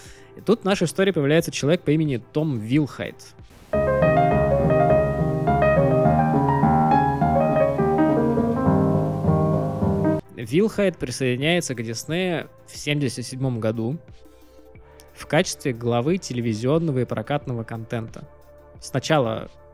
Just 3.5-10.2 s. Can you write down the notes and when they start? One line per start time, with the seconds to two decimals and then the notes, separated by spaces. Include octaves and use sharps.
3.73 C#2 D#5
3.87 C5
4.01 C3 D#3 D#5
4.17 F5
4.31 C#2 D#5
4.51 C#5
4.59 C3 D#3
4.70 D#5
4.80 F5
4.89 C#2 D#5
5.18 C3 D#3
5.47 C#2 F5
5.62 D#5
5.76 C3 D#3 C#5
5.91 D#5
6.05 D#2 F5
6.19 G5
6.34 C#3
6.48 A#5
6.63 D#2
6.91 C#3 G#5
7.21 D#2 F5
7.35 C#5
7.40 D#5
7.49 C#3
7.56 D#5
7.60 C#5
7.78 D#2 G4
7.98 D#4
8.08 C#3
8.17 A#3
8.37 G#1 A#3
8.56 C4
8.66 G2 D#3
8.75 C4
8.94 G#1
9.24 G2 D#3
9.53 G#1
9.82 G2 D#3
10.04 D#4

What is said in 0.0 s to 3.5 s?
И тут в нашей истории появляется человек по имени Том Вилхайт.